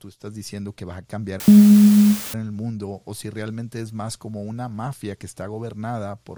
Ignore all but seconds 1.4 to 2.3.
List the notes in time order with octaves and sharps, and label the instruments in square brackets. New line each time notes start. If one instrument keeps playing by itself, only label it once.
[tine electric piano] G#3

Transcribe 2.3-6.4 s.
en el mundo, o si realmente es más como una mafia que está gobernada por